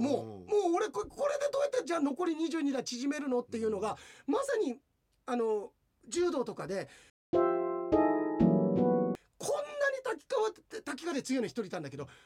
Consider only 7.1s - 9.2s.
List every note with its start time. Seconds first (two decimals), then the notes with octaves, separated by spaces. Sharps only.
7.33 F4 G4 C5 E5
7.92 D#4 E4 G#4 A4 D#5
8.40 E3 F#3 G3 A#3 C#4 E4
8.76 F#3 B3 F#4 B4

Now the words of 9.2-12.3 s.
こんなに滝川って滝川で強いの一人いたんだけど